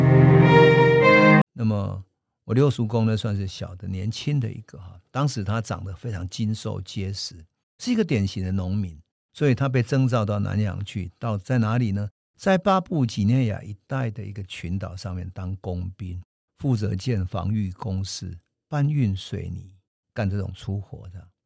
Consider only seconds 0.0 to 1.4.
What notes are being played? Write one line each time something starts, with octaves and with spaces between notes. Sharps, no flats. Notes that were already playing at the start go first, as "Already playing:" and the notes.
Already playing: F2 C3 D#3
A#4
G#2 D#3 C5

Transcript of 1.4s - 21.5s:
那么我六叔公呢，算是小的、年轻的一个哈。当时他长得非常精瘦结实，是一个典型的农民，所以他被征召到南洋去，到在哪里呢？在巴布几内亚一带的一个群岛上面当工兵，负责建防御工事、搬运水泥、干这种粗活的。